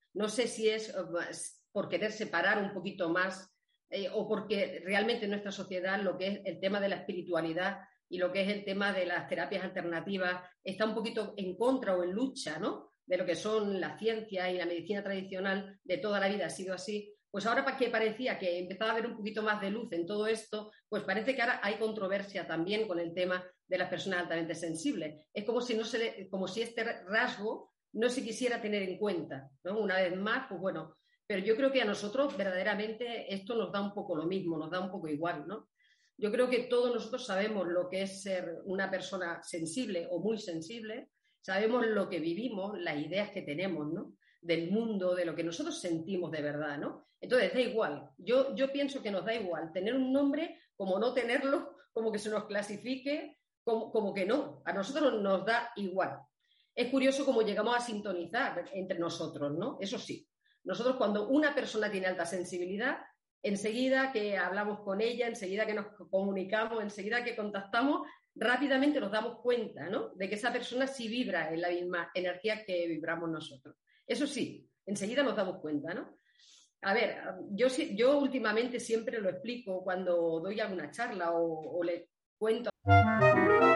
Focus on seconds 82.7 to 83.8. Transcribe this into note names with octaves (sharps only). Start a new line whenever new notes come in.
G2 F5
A3
C3 D#5
G3 B3 D#4 E4 F#4 G4
G#4 A#4
C4 F4 A#4 E5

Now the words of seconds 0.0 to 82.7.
No sé si es eh, por querer separar un poquito más eh, o porque realmente en nuestra sociedad lo que es el tema de la espiritualidad y lo que es el tema de las terapias alternativas está un poquito en contra o en lucha, ¿no? De lo que son la ciencia y la medicina tradicional de toda la vida ha sido así, pues ahora que parecía que empezaba a haber un poquito más de luz en todo esto, pues parece que ahora hay controversia también con el tema de las personas altamente sensibles. Es como si, no se, como si este rasgo no se quisiera tener en cuenta. ¿no? Una vez más, pues bueno, pero yo creo que a nosotros verdaderamente esto nos da un poco lo mismo, nos da un poco igual, ¿no? Yo creo que todos nosotros sabemos lo que es ser una persona sensible o muy sensible, sabemos lo que vivimos, las ideas que tenemos, ¿no? Del mundo, de lo que nosotros sentimos de verdad, ¿no? Entonces, da igual. Yo, yo pienso que nos da igual tener un nombre como no tenerlo, como que se nos clasifique, como, como que no. A nosotros nos da igual. Es curioso cómo llegamos a sintonizar entre nosotros, ¿no? Eso sí. Nosotros cuando una persona tiene alta sensibilidad, enseguida que hablamos con ella, enseguida que nos comunicamos, enseguida que contactamos, rápidamente nos damos cuenta, ¿no? De que esa persona sí vibra en la misma energía que vibramos nosotros. Eso sí, enseguida nos damos cuenta, ¿no? A ver, yo, yo últimamente siempre lo explico cuando doy alguna charla o, le cuento